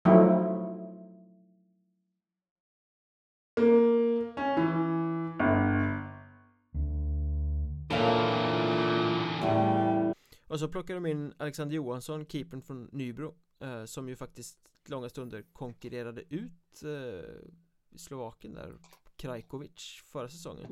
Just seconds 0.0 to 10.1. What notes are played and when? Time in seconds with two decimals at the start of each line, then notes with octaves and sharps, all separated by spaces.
0.05 F3 F#3 A3 D#4 E4
3.57 A#3
4.37 C#4
4.57 E3
5.40 G1
6.74 D2
7.90 A#2 D3 E3 A4 C#5 F5
9.41 E2 A2 C#3 G3